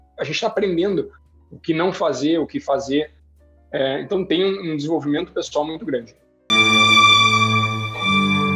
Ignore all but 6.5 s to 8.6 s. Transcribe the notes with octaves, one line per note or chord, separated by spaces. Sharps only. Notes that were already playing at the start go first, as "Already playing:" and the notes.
Already playing: A2 D6
A2
G2 D3 D6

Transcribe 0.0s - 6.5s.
a gente está aprendendo o que não fazer, o que fazer. É, então tem um, um desenvolvimento pessoal muito grande